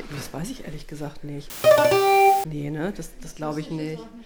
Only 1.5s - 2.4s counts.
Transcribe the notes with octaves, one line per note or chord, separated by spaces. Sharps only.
D#5
D5
D4
D5
G4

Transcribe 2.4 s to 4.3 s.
Nee, ne? Das, das glaube ich nicht.